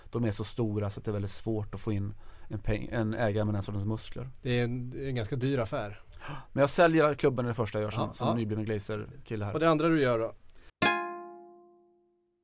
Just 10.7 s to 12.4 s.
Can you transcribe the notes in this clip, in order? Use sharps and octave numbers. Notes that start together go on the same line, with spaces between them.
F4 G#5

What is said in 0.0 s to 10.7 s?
de är så stora så att det är väldigt svårt att få in en, peng, en ägare med den sortens muskler. Det är en, en ganska dyr affär. Men jag säljer klubben det första jag gör som, ja, som ja. nybliven Glazer-kille här. Och det andra du gör då?